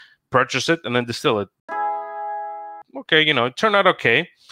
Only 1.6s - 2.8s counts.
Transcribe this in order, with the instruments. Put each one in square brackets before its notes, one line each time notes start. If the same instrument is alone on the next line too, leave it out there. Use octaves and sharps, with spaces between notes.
[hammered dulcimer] E4 G#4